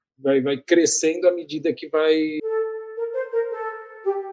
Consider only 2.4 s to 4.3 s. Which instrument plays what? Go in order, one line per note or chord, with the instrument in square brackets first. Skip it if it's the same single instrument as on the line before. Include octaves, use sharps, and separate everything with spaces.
[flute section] A4
A#4
C5
A#4
A4
G4